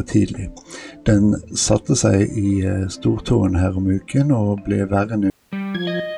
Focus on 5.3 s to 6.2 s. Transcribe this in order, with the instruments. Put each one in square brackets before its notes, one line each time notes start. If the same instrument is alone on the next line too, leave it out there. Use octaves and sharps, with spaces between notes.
[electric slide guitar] G3
[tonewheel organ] F3 G#6
[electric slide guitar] D#5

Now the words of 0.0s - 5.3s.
og tidlig. Den satte seg i eh, stortåen her om uken og ble værende